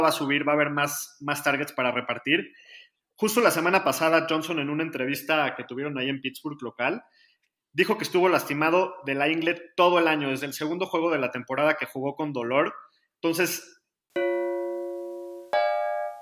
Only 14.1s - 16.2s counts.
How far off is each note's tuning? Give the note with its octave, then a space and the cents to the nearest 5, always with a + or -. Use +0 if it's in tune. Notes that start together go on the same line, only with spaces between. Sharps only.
F4 +0 C#5 +0
D5 +30 F5 +0 G#5 -20